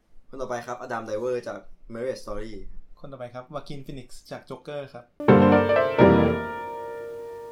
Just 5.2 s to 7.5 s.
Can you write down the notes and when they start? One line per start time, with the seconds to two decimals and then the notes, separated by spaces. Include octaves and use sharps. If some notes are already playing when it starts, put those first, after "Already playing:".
Already playing: D4
5.28 G2 D3 G3 A#3 A4 C5
5.42 C5
5.52 A#4 D5
5.69 D5
5.76 C5 E5
5.98 F1 F2 E3 G3 A#3 A#4 D5